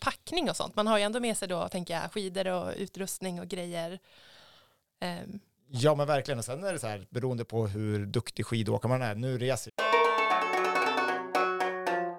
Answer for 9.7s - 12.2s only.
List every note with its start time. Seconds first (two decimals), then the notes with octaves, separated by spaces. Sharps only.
9.78 A3 C5
9.92 A#4
10.04 A3 A#4
10.18 A4
10.30 F#3 F#4
10.41 A4
10.53 F#3 F#4
10.64 A4
10.75 F#4
10.82 C3 A4
10.97 F#4
11.08 F#3
11.35 F#3 F#4
11.60 F#3
11.87 F3